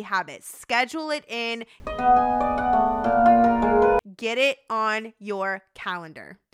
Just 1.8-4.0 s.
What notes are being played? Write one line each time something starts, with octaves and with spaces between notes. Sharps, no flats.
D#5
B3
G#5
D5
F#5
A3
A#2
F4
A#4
G#3
B4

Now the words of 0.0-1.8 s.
habit. Schedule it in,